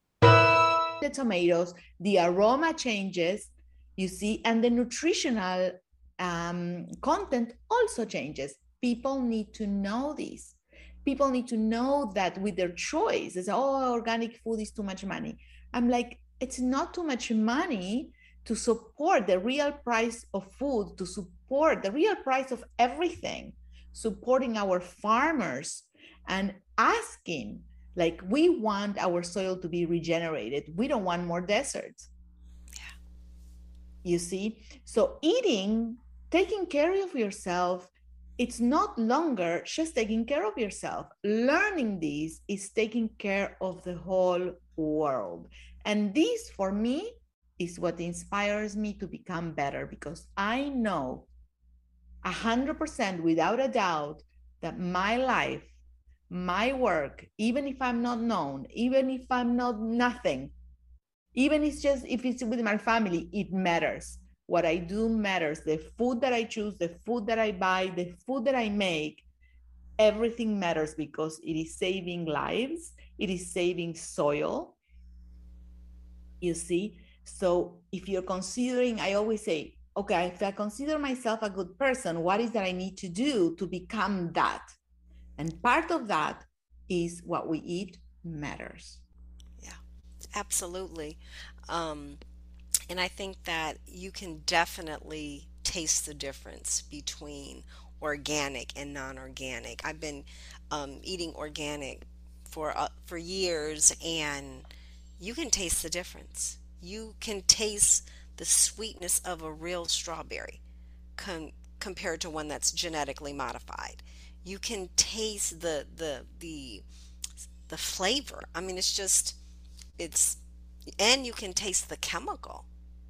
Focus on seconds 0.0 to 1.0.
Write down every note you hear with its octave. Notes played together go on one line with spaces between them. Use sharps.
A2 E4 A#4 B4 B5 E6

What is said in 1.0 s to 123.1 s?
the tomatoes. The aroma changes you see and the nutritional um, content also changes people need to know this people need to know that with their choice it's oh organic food is too much money i'm like it's not too much money to support the real price of food to support the real price of everything supporting our farmers and asking like we want our soil to be regenerated. We don't want more deserts. Yeah. You see? So eating, taking care of yourself, it's not longer just taking care of yourself. Learning this is taking care of the whole world. And this, for me, is what inspires me to become better because I know 100% without a doubt that my life, my work, even if I'm not known, even if I'm not nothing, even if it's just if it's with my family, it matters. What I do matters. The food that I choose, the food that I buy, the food that I make, everything matters because it is saving lives, it is saving soil. You see? So if you're considering, I always say, okay, if I consider myself a good person, what is that I need to do to become that? And part of that is what we eat matters. Yeah, absolutely. Um, and I think that you can definitely taste the difference between organic and non-organic. I've been um, eating organic for uh, for years, and you can taste the difference. You can taste the sweetness of a real strawberry com- compared to one that's genetically modified. You can taste the the the the flavor. I mean, it's just it's and you can taste the chemical